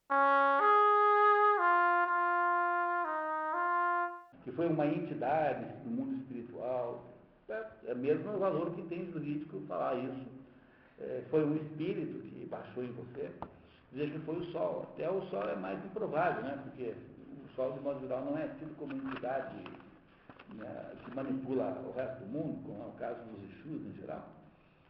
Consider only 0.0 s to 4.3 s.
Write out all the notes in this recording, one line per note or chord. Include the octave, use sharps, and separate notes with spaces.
C#4
G#4
F4
F4
D#4
F4